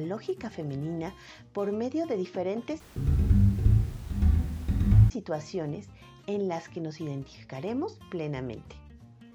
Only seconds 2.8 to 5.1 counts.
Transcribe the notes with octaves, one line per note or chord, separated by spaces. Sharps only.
C#3
E2
F#2
G2
B2
A2
G2
E2
E2
F#2
G2
A2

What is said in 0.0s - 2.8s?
lógica femenina por medio de diferentes